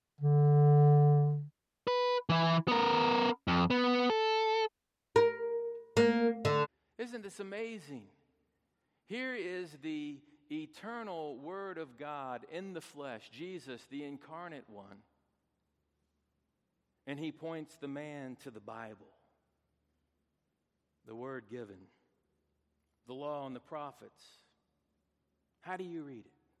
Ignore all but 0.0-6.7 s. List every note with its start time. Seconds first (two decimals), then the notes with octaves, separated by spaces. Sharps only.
0.21 D3
1.87 B4
2.29 E3 E4
2.68 B3 A#4
3.48 F2
3.70 B3
4.10 A4
5.16 A#4
5.97 A#3
6.45 D3